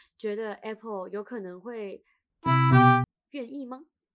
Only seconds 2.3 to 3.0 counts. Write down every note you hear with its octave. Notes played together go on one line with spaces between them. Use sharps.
C3 E4
B2 G4